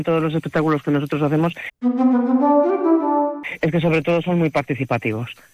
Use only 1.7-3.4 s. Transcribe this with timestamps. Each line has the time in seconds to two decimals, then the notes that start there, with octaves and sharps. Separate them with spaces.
1.82 B3
1.97 C4
2.11 B3
2.26 C4
2.40 D4
2.63 F4
2.69 G4
2.84 E4
2.99 D4